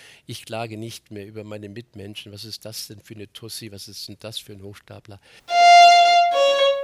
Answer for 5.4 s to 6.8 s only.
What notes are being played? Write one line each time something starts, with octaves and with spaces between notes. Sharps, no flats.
F5
C#5